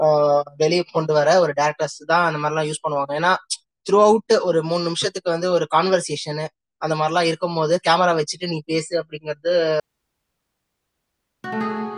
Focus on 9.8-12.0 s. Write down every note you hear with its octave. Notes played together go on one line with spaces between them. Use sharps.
F#4
A3
G#4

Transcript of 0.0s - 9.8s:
வெளியே கொண்டு வர ஒரு டேரக்டர்ஸ் தான் அந்த மாதிரிலாம் யூஸ் பண்ணுவாங்க. ஏன்னா த்ரூ அவுட் ஒரு மூணு நிமிஷத்துக்கு வந்து ஒரு கான்வர்சேஷனு அந்த மாதிரிலாம் இருக்கும்போது கேமரா வச்சுட்டு நீ பேசு அப்படிங்கிறது